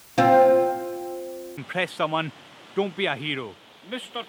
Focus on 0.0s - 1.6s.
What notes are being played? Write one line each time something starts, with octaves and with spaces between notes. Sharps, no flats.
C4 F4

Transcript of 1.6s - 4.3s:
impress someone. Don't be a hero. Mister,